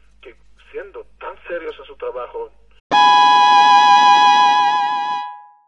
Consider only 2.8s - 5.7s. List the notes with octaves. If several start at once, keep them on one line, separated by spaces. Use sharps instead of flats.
G#5 B5